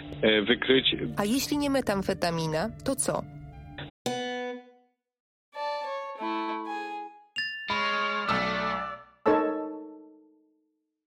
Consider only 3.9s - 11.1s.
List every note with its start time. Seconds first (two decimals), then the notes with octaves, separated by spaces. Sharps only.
4.06 B3
5.54 D5 A5
5.86 C#5
6.17 A3 E4
6.66 G#4 G#5
7.36 A6 F7
7.70 G#3 C#5 B5 F6
8.29 B1 A3 D5 E6
9.26 D#4 A4 A#4 C#5 A5 E6